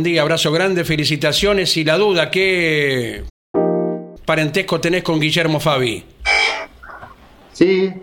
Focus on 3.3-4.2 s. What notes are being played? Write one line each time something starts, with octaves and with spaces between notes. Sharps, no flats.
F3 A#3 D#4 G4